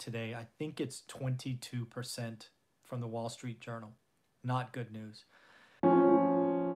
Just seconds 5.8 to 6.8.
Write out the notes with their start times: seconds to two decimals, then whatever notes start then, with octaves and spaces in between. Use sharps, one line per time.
5.83 F3 C#4
6.08 F3